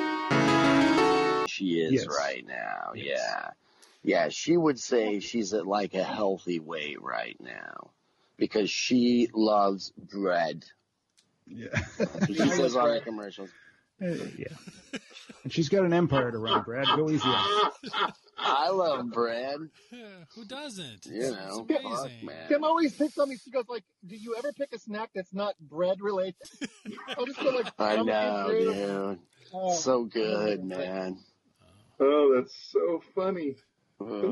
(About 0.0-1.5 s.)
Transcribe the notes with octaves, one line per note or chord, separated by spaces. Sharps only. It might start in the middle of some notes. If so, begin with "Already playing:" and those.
Already playing: D#4 F#4
C#3 E3 A3
E4 G#4
C#4 E4
C#4
D#4
F#4 A4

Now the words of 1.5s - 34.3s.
she is yes. right now. Yes. Yeah. Yeah, she would say she's at like a healthy weight right now because she loves bread. Yeah. she says on the commercials. Uh, yeah. And she's got an empire to run, Brad. Go easy on I love bread. Yeah, who doesn't? You know, Kim, fuck, man. Kim always picks on me. She goes like, "Do you ever pick a snack that's not bread related?" I'll just go like, "I know, dude. Oh, so good, man." Oh, that's so funny. Uh,